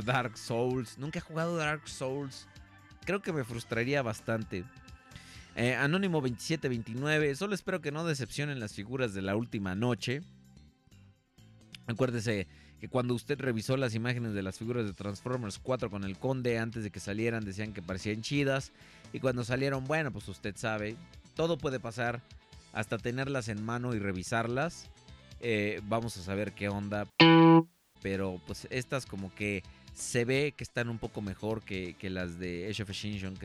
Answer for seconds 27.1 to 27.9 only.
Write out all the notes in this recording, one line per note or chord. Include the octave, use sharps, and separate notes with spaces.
E3